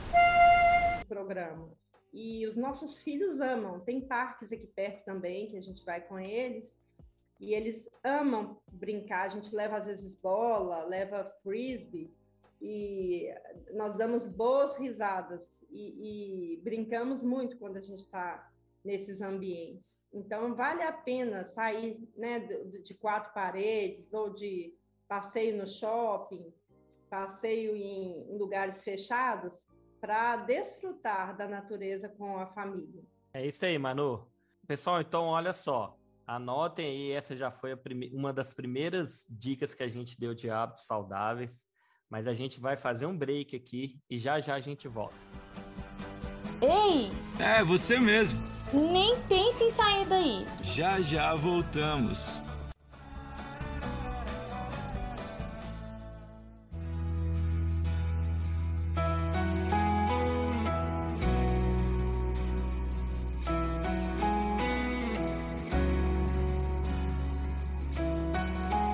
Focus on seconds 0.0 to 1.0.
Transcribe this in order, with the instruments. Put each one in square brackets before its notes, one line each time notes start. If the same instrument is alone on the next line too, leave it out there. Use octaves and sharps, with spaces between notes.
[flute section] F5